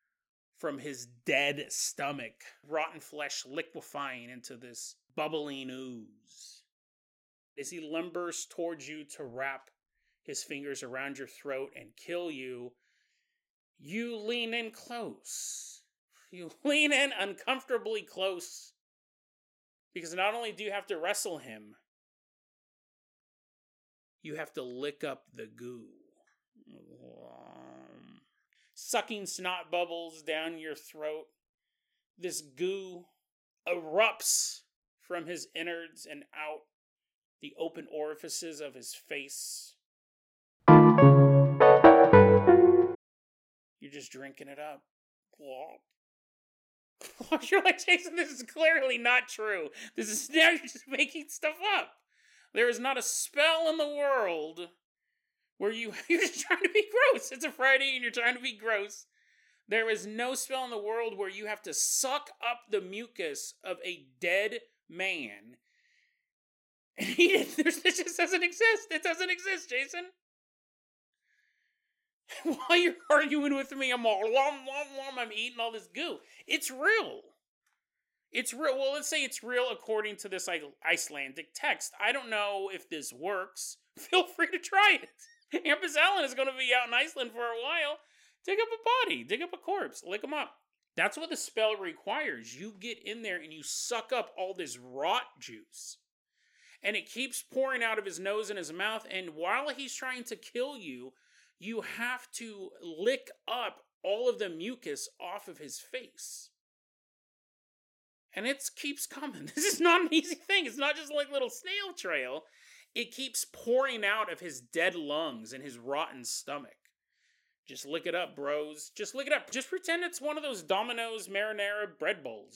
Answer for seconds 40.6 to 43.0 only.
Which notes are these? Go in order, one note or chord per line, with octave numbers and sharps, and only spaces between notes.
D#3 A3 F4 A5 B5 D6
C#3 C#5
A4 B4 C#5 D#5 F#5 A5
E4 A#4 C#5 D5 F#5 G5
G2 A4 B4
F4 F#4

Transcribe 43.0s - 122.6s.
You're just drinking it up. You're like, Jason, this is clearly not true. This is now you're just making stuff up. There is not a spell in the world where you you're just trying to be gross. It's a Friday and you're trying to be gross. There is no spell in the world where you have to suck up the mucus of a dead man. And. This just doesn't exist. It doesn't exist, Jason. While you're arguing with me, I'm all lom, lom, lom, I'm eating all this goo. It's real. It's real. Well, let's say it's real according to this Icelandic text. I don't know if this works. Feel free to try it. Hampus Allen is going to be out in Iceland for a while. Dig up a body, dig up a corpse, lick them up. That's what the spell requires. You get in there and you suck up all this rot juice. And it keeps pouring out of his nose and his mouth. And while he's trying to kill you, you have to lick up all of the mucus off of his face. And it keeps coming. This is not an easy thing. It's not just like little snail trail it keeps pouring out of his dead lungs and his rotten stomach. Just lick it up, bros. Just lick it up. Just pretend it's one of those Domino's marinara bread bowls.